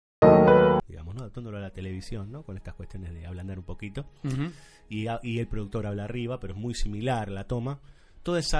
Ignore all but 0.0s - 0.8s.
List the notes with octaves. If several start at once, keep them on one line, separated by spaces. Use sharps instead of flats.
D#2 D#3 F#3 A3 D#5
B4